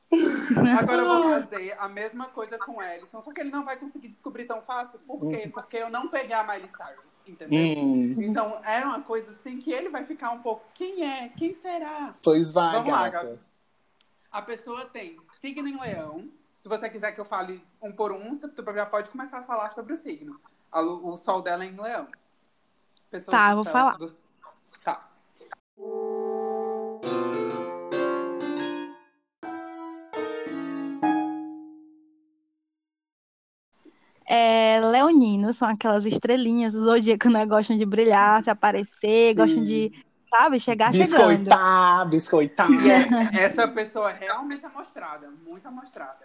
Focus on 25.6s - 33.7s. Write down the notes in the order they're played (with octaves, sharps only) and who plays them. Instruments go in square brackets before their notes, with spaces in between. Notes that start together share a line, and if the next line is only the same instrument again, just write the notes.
[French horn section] G#3 A3 G4
[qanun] B2 C4 F4 A5
F4 A4
F3
F3 G3 C#4 C5
D4 C5
G#5 A#5
[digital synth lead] E4 [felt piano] F#5 G6
[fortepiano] D#4 A4 [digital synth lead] A#4
[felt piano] E3 [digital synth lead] C#4
[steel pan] D#4 F#5 G#5